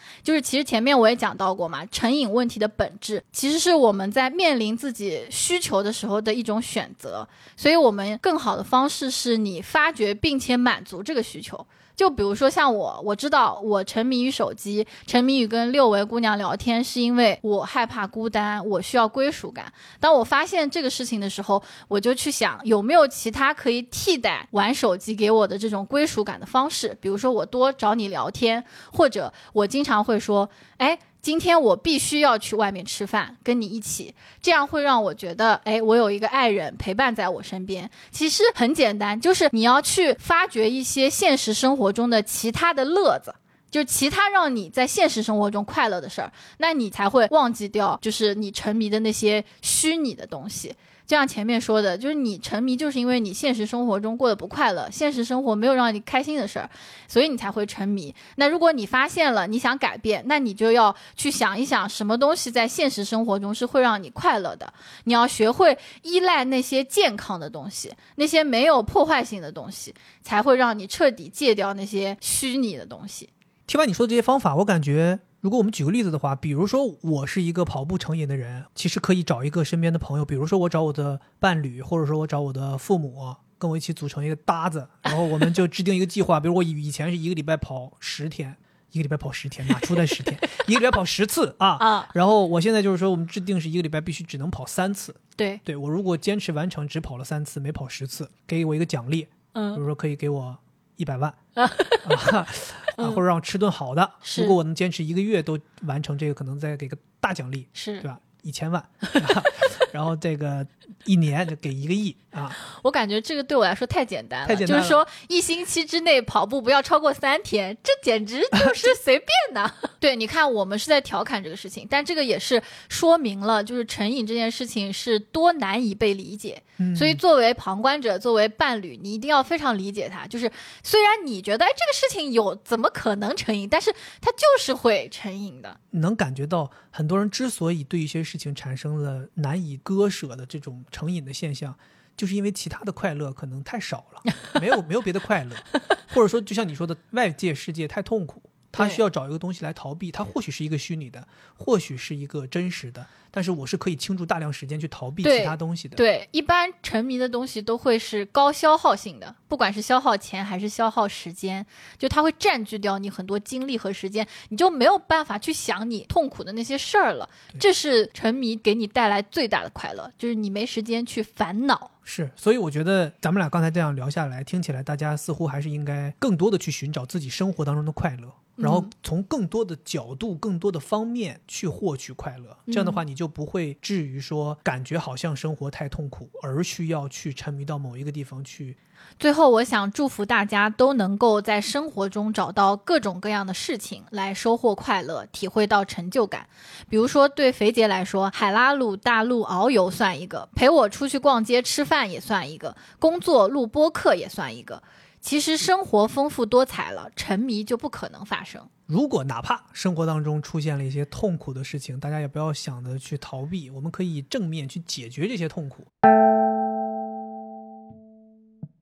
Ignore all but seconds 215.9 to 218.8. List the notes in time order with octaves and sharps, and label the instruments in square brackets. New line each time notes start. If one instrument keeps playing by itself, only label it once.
[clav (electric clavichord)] A3 [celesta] E5 [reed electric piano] G5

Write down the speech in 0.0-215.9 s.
就是其实前面我也讲到过嘛，成瘾问题的本质其实是我们在面临自己需求的时候的一种选择。所以，我们更好的方式是你发掘并且满足这个需求。就比如说像我，我知道我沉迷于手机，沉迷于跟六维姑娘聊天，是因为我害怕孤单，我需要归属感。当我发现这个事情的时候，我就去想有没有其他可以替代玩手机给我的这种归属感的方式。比如说我多找你聊天，或者我经常会说，哎。今天我必须要去外面吃饭，跟你一起，这样会让我觉得，哎，我有一个爱人陪伴在我身边。其实很简单，就是你要去发掘一些现实生活中的其他的乐子，就其他让你在现实生活中快乐的事儿，那你才会忘记掉，就是你沉迷的那些虚拟的东西。就像前面说的，就是你沉迷，就是因为你现实生活中过得不快乐，现实生活没有让你开心的事儿，所以你才会沉迷。那如果你发现了，你想改变，那你就要去想一想，什么东西在现实生活中是会让你快乐的。你要学会依赖那些健康的东西，那些没有破坏性的东西，才会让你彻底戒掉那些虚拟的东西。听完你说的这些方法，我感觉。如果我们举个例子的话，比如说我是一个跑步成瘾的人，其实可以找一个身边的朋友，比如说我找我的伴侣，或者说我找我的父母，跟我一起组成一个搭子，然后我们就制定一个计划。比如我以以前是一个礼拜跑十天，一个礼拜跑十天，哪出的十天？一个礼拜跑十次啊啊！然后我现在就是说，我们制定是一个礼拜必须只能跑三次。对，对我如果坚持完成，只跑了三次，没跑十次，给我一个奖励，嗯，比如说可以给我一百万。啊，或者让我吃顿好的。如果我能坚持一个月都完成这个，可能再给个大奖励，是对吧？一千万。然后这个一年就给一个亿啊！我感觉这个对我来说太简单了，太简单了。就是说一星期之内跑步不要超过三天，这简直就是随便的。对，你看我们是在调侃这个事情，但这个也是说明了，就是成瘾这件事情是多难以被理解。所以作为旁观者，作为伴侣，你一定要非常理解他。就是虽然你觉得哎这个事情有怎么可能成瘾，但是他就是会成瘾的。能感觉到很多人之所以对一些事情产生了难以。割舍的这种成瘾的现象，就是因为其他的快乐可能太少了，没有没有别的快乐，或者说就像你说的，外界世界太痛苦，他需要找一个东西来逃避，它或许是一个虚拟的，或许是一个真实的，但是我是可以倾注大量时间去逃避其他东西的。对，一般沉迷的东西都会是高消耗性的，不管是消耗钱还是消耗时间，就它会占据掉你很多精力和时间，你就没有办法去想你痛苦的那些事儿了。这是沉迷给你带来最大的快乐，就是你没时间去烦恼。是，所以我觉得咱们俩刚才这样聊下来，听起来大家似乎还是应该更多的去寻找自己生活当中的快乐，然后从更多的角度、更多的方面去获取快乐。这样的话，你就不会至于说感觉好像生活太痛苦，而需要去沉迷到某一个地方去。最后，我想祝福大家都能够在生活中找到各种各样的事情来收获快乐，体会到成就感。比如说，对肥姐来说，海拉鲁大陆遨游算一个，陪我出去逛街吃饭也算一个，工作录播课也算一个。其实生活丰富多彩了，沉迷就不可能发生。如果哪怕生活当中出现了一些痛苦的事情，大家也不要想着去逃避，我们可以正面去解决这些痛苦。